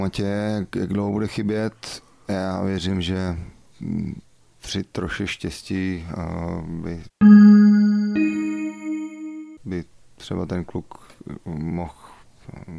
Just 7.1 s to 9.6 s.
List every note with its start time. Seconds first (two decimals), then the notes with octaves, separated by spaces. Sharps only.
7.21 G#3
8.16 D#4